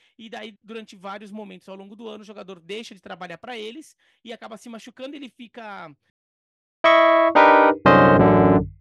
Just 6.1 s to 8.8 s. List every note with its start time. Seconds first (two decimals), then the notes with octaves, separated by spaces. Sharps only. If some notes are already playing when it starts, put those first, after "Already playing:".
6.84 E4 D#5 E5 C#6
7.35 D4 D#4 G4 A#4 B4
7.85 C2 F#2 D3 C#4 C5 D#5
8.16 A1 F#2 D3